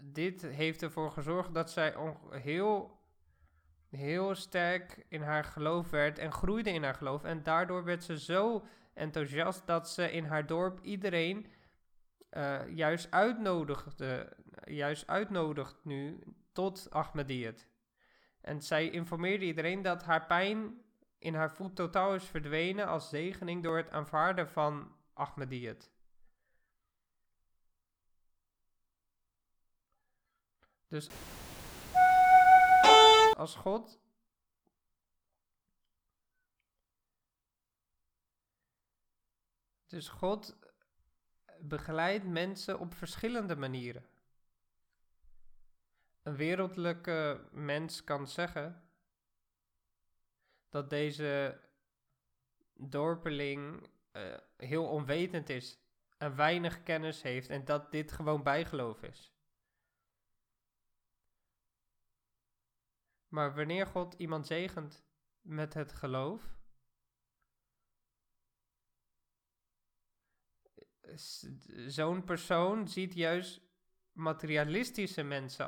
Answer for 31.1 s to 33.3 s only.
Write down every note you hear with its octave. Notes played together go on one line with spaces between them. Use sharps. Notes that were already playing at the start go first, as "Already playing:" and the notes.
F#5
A4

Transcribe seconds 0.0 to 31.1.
dit heeft ervoor gezorgd dat zij heel, heel sterk in haar geloof werd en groeide in haar geloof. En daardoor werd ze zo enthousiast dat ze in haar dorp iedereen uh, juist uitnodigde, juist uitnodigt nu tot Ahmadiyyat. En zij informeerde iedereen dat haar pijn in haar voet totaal is verdwenen als zegening door het aanvaarden van Ahmadiyyat. Dus